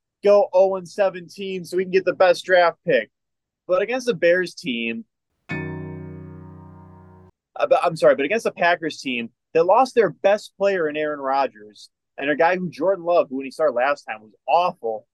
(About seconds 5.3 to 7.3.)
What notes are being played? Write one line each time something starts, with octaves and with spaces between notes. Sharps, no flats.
F#2 D#3 A6 C#7 D#7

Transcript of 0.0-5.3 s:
go 0 17 so we can get the best draft pick. But against the Bears team,